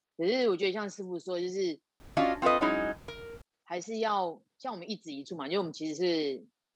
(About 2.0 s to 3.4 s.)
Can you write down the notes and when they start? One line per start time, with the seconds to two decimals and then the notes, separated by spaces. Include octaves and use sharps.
2.17 C#4 D4 F4 F#4 D#5
2.42 C4 F4 A4 B4 D#5
2.61 F#3 G#3 C#4 D#4 E4 G#4
3.08 A#4